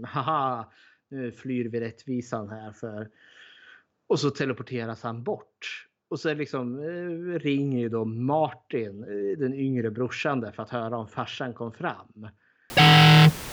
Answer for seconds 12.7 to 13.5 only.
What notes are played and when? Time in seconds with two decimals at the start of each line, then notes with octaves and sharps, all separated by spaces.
12.78 D#3 F#5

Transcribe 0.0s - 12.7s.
Haha, nu flyr vi rättvisan här för. Och så teleporteras han bort. Och så liksom eh, ringer ju då Martin, eh, den yngre brorsan där för att höra om farsan kom fram.